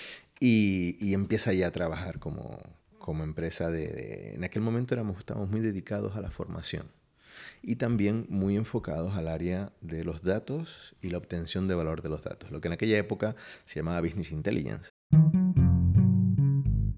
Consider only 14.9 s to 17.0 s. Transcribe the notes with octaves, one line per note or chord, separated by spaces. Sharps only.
D#3 E3
F#3
F#1 F2 C3
G#2 C3 D#3 F#3
C#3
G#1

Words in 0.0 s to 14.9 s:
y, y empieza ya a trabajar como, como empresa de, de, En aquel momento éramos, estábamos muy dedicados a la formación y también muy enfocados al área de los datos y la obtención de valor de los datos, lo que en aquella época se llamaba Business Intelligence.